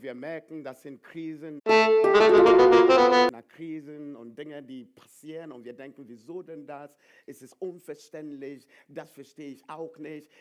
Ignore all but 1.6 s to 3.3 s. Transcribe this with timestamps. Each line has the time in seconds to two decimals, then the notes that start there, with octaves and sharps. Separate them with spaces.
1.69 A3 A4
2.04 G4
2.14 G#3
2.20 A3 G4
2.29 G#3 F#4
2.38 F4
2.45 A#3 F#4
2.59 B3
2.72 A#3 F4
2.89 C4
2.97 B3
3.12 B3